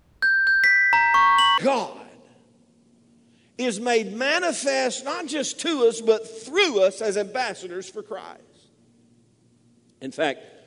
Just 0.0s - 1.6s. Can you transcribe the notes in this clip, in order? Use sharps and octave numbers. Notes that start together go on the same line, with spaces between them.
G6
G6
B6
A#5
C#6
F#7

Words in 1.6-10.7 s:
God is made manifest not just to us, but through us as ambassadors for Christ. In fact,